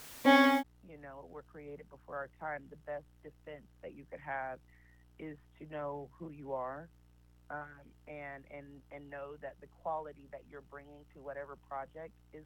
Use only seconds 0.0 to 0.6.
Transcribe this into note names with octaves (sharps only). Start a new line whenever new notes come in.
C4 C#4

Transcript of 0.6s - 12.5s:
you know were created before our time, the best defense that you could have is to know who you are um, and and and know that the quality that you're bringing to whatever project is